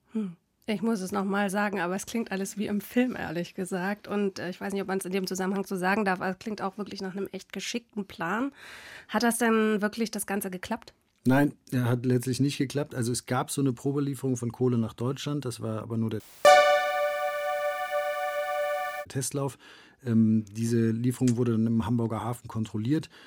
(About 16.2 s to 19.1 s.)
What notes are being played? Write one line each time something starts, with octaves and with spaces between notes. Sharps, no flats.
D5 F#5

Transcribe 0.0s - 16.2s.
Hm. Ich muss es nochmal sagen, aber es klingt alles wie im Film, ehrlich gesagt. Und äh, ich weiß nicht, ob man es in dem Zusammenhang so sagen darf, aber es klingt auch wirklich nach einem echt geschickten Plan. Hat das denn wirklich das Ganze geklappt? Nein, er hat letztlich nicht geklappt. Also es gab so eine Probelieferung von Kohle nach Deutschland, das war aber nur der